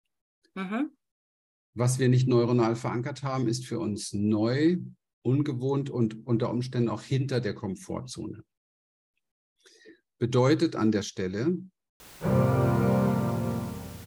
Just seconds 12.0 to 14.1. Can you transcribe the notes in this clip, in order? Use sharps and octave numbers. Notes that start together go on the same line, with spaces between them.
A1 F2 C3 F3 G3 A#3